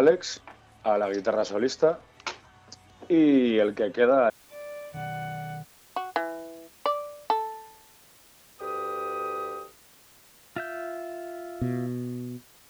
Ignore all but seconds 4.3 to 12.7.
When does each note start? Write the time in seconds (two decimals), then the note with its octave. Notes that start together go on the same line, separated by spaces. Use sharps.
4.51 D5
4.94 B2 D#3 D5 F#5
5.96 F#4
6.16 E3
6.86 D5
7.30 A4
8.60 D2 G4 B4 D#6
10.56 F4 E5 G6
11.61 B2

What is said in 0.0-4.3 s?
Alex, a la guitarra solista y el que queda,